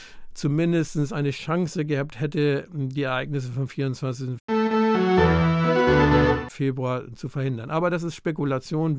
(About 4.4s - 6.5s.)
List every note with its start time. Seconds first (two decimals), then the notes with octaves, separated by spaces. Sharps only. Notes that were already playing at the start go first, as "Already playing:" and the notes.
4.49 A3
4.71 A3
4.95 F#3
5.17 E2 A4
5.41 E3
5.64 B3 E4
5.75 F#4
5.87 D2 F#4
6.00 A4
6.11 B2 A4
6.26 A4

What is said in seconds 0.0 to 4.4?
zumindest eine Chance gehabt hätte, die Ereignisse vom 24.